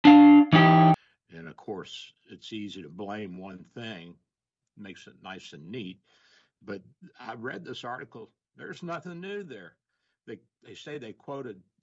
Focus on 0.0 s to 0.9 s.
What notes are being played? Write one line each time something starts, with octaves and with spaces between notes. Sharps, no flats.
D4 F5
E3 D#4 E4 G4